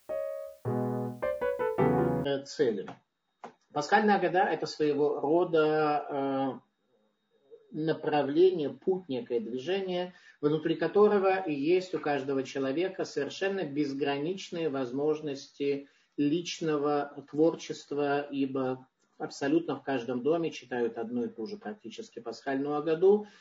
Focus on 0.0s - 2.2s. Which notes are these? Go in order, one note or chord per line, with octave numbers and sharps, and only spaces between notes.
C#5 D#5
B2 G#3 B3
C5 D5
B4 C#5
A4 B4
E2 C#3 F#3 B3 G4 A4
F#4
F4 G4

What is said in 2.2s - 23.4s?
целями? Пасхальная агада– это своего рода направление, путь, некое движение, внутри которого есть у каждого человека совершенно безграничные возможности личного творчества, ибо абсолютно в каждом доме читают одну и ту же практически пасхальную Агаду,